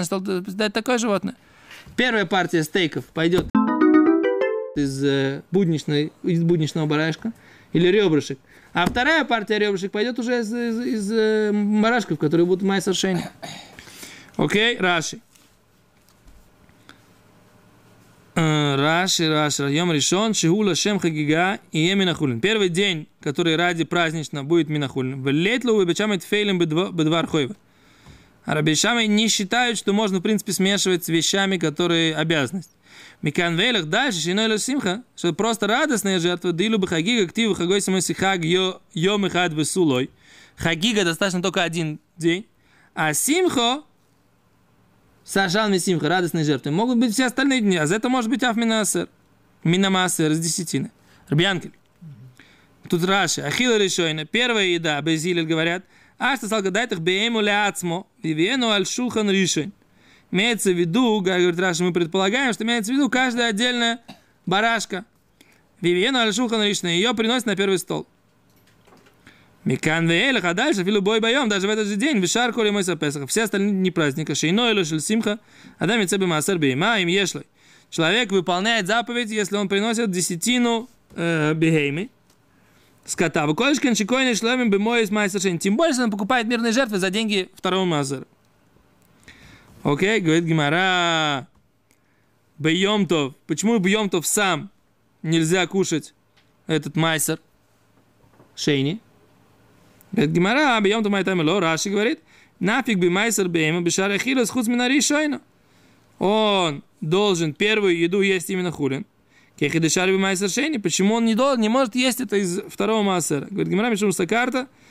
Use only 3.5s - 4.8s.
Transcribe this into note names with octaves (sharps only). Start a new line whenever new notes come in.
A3 C4
B3 D#4
D#4 F#4
D#4 F#4
E4 G4
G4 B4
A4 C5